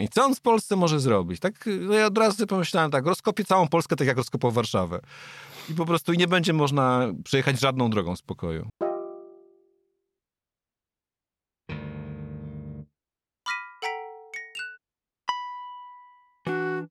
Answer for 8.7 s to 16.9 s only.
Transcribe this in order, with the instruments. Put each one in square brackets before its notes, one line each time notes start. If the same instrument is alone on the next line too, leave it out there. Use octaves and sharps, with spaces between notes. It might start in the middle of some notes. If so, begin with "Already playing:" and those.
[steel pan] F4 G4 D#5 E5
[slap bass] D2 G2 D#3
[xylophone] B5 D6 F6 A#6 B6 D#7
A4 F#5 G5 A#5 B6 D7
A#6 C#7
F#6 E7 F7
[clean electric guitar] B5
[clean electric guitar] E3 D4 [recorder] F#4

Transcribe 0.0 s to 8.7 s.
I co on w Polsce może zrobić? Tak, no ja od razu pomyślałem tak, rozkopie całą Polskę tak jak rozkopał Warszawę. I po prostu i nie będzie można przejechać żadną drogą spokoju.